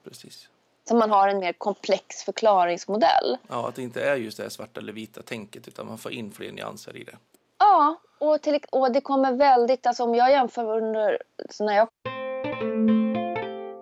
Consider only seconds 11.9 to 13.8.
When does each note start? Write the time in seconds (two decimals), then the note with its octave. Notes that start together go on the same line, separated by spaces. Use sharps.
12.06 C4
12.44 D4
12.52 C4
12.61 A3
12.88 C4
13.15 F4
13.36 A4
13.42 G4